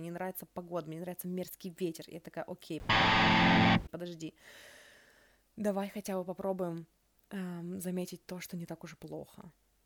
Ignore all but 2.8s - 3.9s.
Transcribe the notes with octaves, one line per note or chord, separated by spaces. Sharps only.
F2 A2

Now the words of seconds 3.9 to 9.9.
подожди. Давай хотя бы попробуем эм, заметить то, что не так уж и плохо.